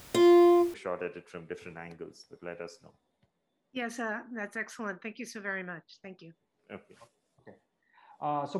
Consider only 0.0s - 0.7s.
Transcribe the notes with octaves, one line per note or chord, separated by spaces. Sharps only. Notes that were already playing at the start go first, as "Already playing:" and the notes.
F4